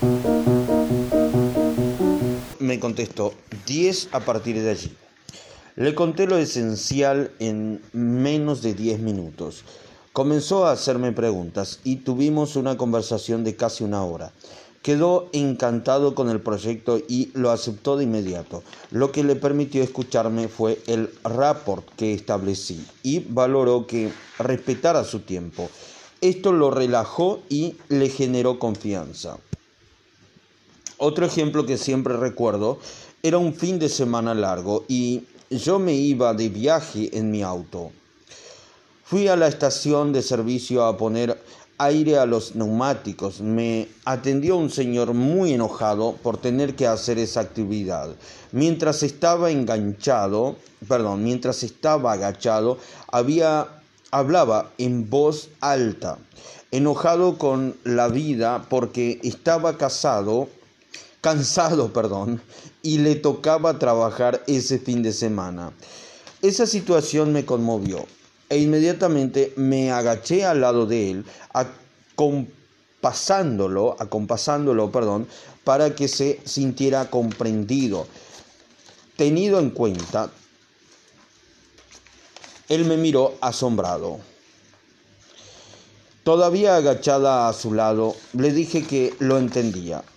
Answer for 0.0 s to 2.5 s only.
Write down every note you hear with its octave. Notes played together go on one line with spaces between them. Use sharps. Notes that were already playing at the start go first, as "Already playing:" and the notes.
B2
A#3 D#4
B2
A#3 D#4
B2
A#3 D#4
B2
A#3 D#4
B2
F#3 D4
B2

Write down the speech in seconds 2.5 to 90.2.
me contestó 10 a partir de allí. Le conté lo esencial en menos de 10 minutos. Comenzó a hacerme preguntas y tuvimos una conversación de casi una hora. Quedó encantado con el proyecto y lo aceptó de inmediato. Lo que le permitió escucharme fue el rapport que establecí y valoró que respetara su tiempo. Esto lo relajó y le generó confianza. Otro ejemplo que siempre recuerdo era un fin de semana largo y yo me iba de viaje en mi auto. Fui a la estación de servicio a poner aire a los neumáticos. Me atendió un señor muy enojado por tener que hacer esa actividad. Mientras estaba enganchado, perdón, mientras estaba agachado, había hablaba en voz alta, enojado con la vida porque estaba casado cansado, perdón, y le tocaba trabajar ese fin de semana. Esa situación me conmovió e inmediatamente me agaché al lado de él, acompasándolo, acompasándolo, perdón, para que se sintiera comprendido. Tenido en cuenta, él me miró asombrado. Todavía agachada a su lado, le dije que lo entendía.